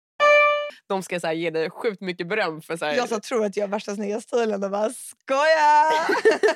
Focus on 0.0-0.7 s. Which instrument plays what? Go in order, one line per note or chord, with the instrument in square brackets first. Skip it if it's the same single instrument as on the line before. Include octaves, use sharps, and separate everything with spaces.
[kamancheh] D5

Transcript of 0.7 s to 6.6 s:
de ska så här, ge dig sjukt mycket beröm för så här, Jag så tror att jag har värsta snygga stilen och bara skoja!